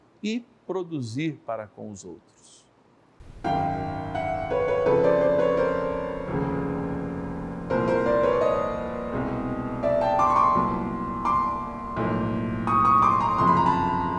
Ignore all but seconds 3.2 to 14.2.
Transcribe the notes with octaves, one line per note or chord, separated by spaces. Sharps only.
G#1 F#2 D#3 F5 G5
E5 F#5
B4 C#5
B4 C#5
F2 C#3 F3 A4 B4
C5 D5
C5 D5
B4 C#5
A#4 C5
F1 D#2 C#3
C2 A#2 F3 A#4 C5
A#4 C5
C5 D5
B4 C#5
D5
C#5 D#5
C2 B2 G#3 C4
D5 E5
G5 A5
C6 D6
C#6
C6 D6
C2 A#2 F#3 B3
C6 D6
B1 A2 F3 A#3
C#6 D#6
C#6 D#6
C6 D6
A#5 C6
F#1 F2 C3 F3 C6
B5
A#5
A5 B5